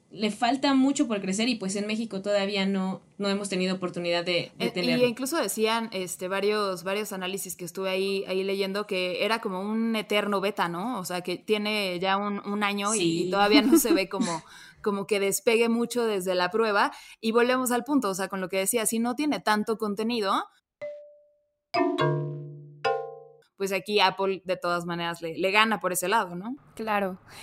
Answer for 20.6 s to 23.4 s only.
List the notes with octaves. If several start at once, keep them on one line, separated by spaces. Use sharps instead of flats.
D5
C#4 D4 F4 F#4 E5 F5
D3 F4 A4 D#5 C6 C#6
A4 A#4 C5 F5 G5 C6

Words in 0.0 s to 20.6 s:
le falta mucho por crecer y pues en México todavía no, no hemos tenido oportunidad de, de tenerlo. Y incluso decían este, varios, varios análisis que estuve ahí, ahí leyendo que era como un eterno beta, ¿no? O sea, que tiene ya un, año y, todavía no se ve como, como que despegue mucho desde la prueba. Y volvemos al punto, o sea, con lo que decía, si no tiene tanto contenido,